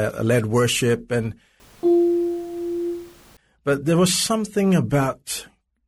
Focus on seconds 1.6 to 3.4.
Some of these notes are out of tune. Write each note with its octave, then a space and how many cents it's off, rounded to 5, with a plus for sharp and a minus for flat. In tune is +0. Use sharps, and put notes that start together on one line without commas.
F4 -20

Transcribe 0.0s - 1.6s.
I led worship, and